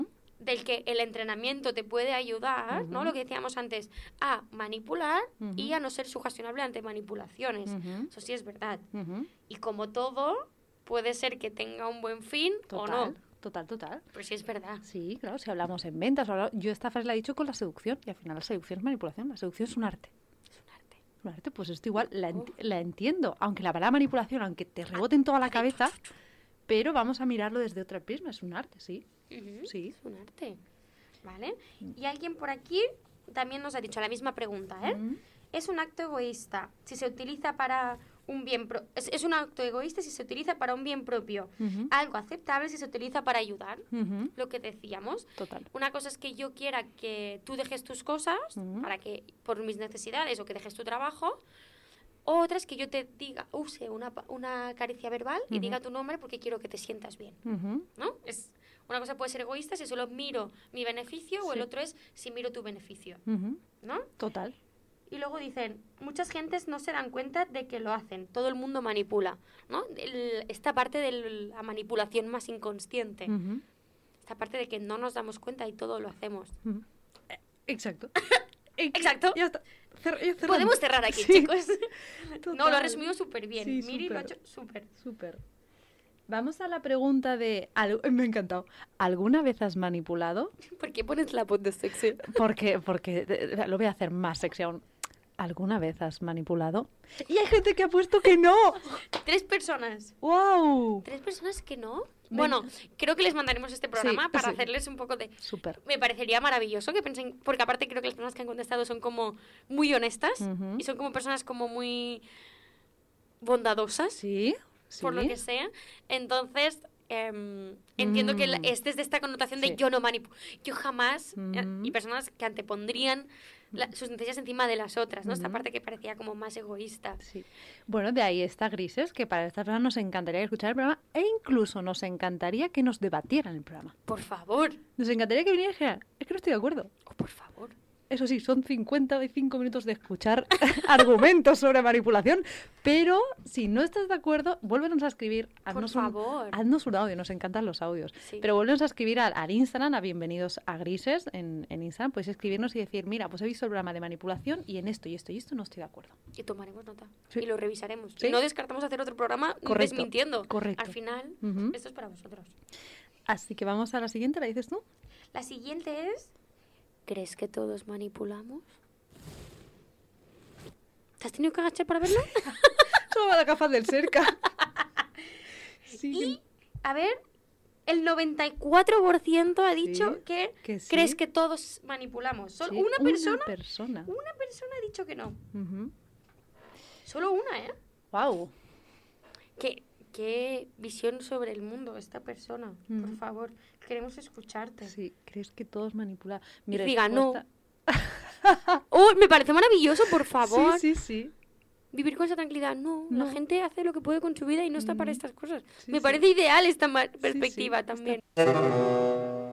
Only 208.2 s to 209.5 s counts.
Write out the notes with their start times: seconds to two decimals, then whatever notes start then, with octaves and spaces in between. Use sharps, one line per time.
208.38 E3
208.46 C3
208.54 D#3
208.61 C3
208.69 B2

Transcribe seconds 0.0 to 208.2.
del que el entrenamiento te puede ayudar, ¿no? Lo que decíamos antes, a manipular y a no ser sugestionable ante manipulaciones. Eso sí es verdad. Y como todo, puede ser que tenga un buen fin o Total, no. total, total. Pero sí es verdad. Sí, claro, si hablamos en ventas, o yo esta frase la he dicho con la seducción, y al final la seducción es manipulación, la seducción es un arte. Es un arte. Un arte, pues esto igual la, entiendo, aunque la palabra manipulación, aunque te rebote en toda la cabeza, pero vamos a mirarlo desde otra prisma, es un arte, sí. Sí. Es un arte. ¿Vale? Y alguien por aquí también nos ha dicho la misma pregunta, ¿eh? Es un acto egoísta. Si se utiliza para un bien pro- es, es un acto egoísta si se utiliza para un bien propio. Algo aceptable si se utiliza para ayudar. Lo que decíamos. Total. Una cosa es que yo quiera que tú dejes tus cosas para que por mis necesidades o que dejes tu trabajo. Otra es que yo te diga, use una, una caricia verbal y diga tu nombre porque quiero que te sientas bien. ¿no? Es, una cosa puede ser egoísta si solo miro mi beneficio o el otro es si miro tu beneficio. ¿no? Total. Y luego dicen, muchas gentes no se dan cuenta de que lo hacen, todo el mundo manipula, ¿no? El- esta parte de la manipulación más inconsciente, esta parte de que no nos damos cuenta y todo lo hacemos. Eh, Exacto. Exacto. Ya está. Cer- ya cerramos. Podemos cerrar aquí, Sí. chicos. No, lo ha resumido súper bien. Sí, Miri lo ha hecho súper. Súper. Vamos a la pregunta de... al- Me ha encantado. ¿Alguna vez has manipulado? ¿Por qué pones la voz de sexy? Porque, porque eh, lo voy a hacer más sexy aún. ¿Alguna vez has manipulado? Y hay gente que ha puesto que no. Tres personas. ¡Wow! ¿Tres personas que no? Bueno, creo que les mandaremos este programa Sí, para sí. hacerles un poco de... Súper. Me parecería maravilloso que pensen, porque aparte creo que las personas que han contestado son como muy honestas y son como personas como muy bondadosas, Sí, sí. por lo que sea. Entonces, em, entiendo que Mm. es desde esta connotación de yo no manipulo, yo jamás, eh, y personas que antepondrían la- sus necesidades encima de las otras, ¿no? Esta parte que parecía como más egoísta. Sí. Bueno, de ahí está Grises, que para esta persona nos encantaría escuchar el programa e incluso nos encantaría que nos debatieran el programa. Por favor, Nos encantaría que vinieran es que no estoy de acuerdo. oh, por favor. Eso sí, son 55 minutos de escuchar argumentos sobre manipulación, pero si no estás de acuerdo, vuélvenos a escribir. haznos un- favor. haznos un audio, nos encantan los audios. Sí. Pero vuélvenos a escribir al, al Instagram, a Bienvenidos a Grises, en, en Instagram, puedes escribirnos y decir, mira, pues he visto el programa de manipulación y en esto y esto y esto no estoy de acuerdo. Y tomaremos nota. Sí. Y lo revisaremos. Sí. Y no descartamos hacer otro programa Correcto, desmintiendo. correcto. Al final, esto es para vosotros. Así que vamos a la siguiente, ¿la dices tú? La siguiente es... ¿Crees que todos manipulamos? ¿Te has tenido que agachar para verlo? Solo la gafas del cerca. Sí, y, a ver, el 94% ha dicho Sí, que, que sí. crees que todos manipulamos. Solo sí, una persona... persona. Una persona ha dicho que no. Solo una, ¿eh? Guau. ¿Qué, qué visión sobre el mundo esta persona? Por favor, queremos escucharte. Sí, ¿crees que todos manipulan? Y diga, no. respuesta- Oh, me parece maravilloso, por favor. Sí, sí, sí. Vivir con esa tranquilidad. No, No. la gente hace lo que puede con su vida y no está para estas cosas. Sí, me sí. parece ideal esta Sí, perspectiva Esta también.